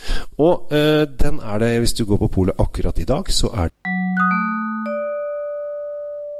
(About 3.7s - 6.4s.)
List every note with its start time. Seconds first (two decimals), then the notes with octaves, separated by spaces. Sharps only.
3.85 F#3
4.17 D#6 F#6
4.31 A3
4.86 D5